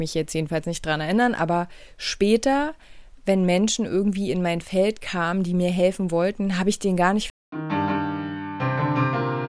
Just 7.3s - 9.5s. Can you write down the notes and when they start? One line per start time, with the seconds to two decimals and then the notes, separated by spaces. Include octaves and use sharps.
7.52 D#3
7.70 G2 G3
7.88 G2 G3
8.60 C3 C4
8.77 D3 D4
8.95 C3 C4
9.13 A#2 A#3